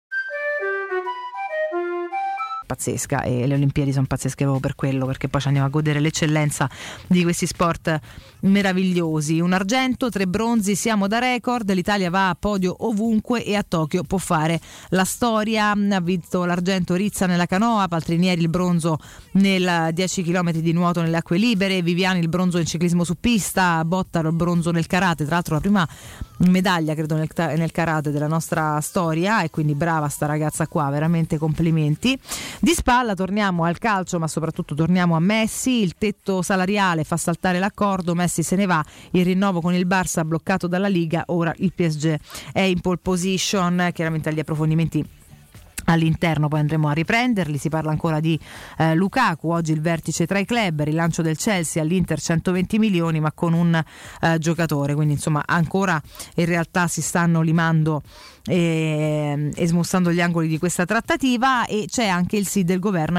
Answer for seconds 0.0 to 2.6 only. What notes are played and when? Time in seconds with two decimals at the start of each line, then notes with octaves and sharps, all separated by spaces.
0.12 G6
0.30 D5
0.61 G4
0.89 F#4
1.04 B5
1.34 G5
1.50 D#5
1.72 F4
2.12 G5
2.38 E6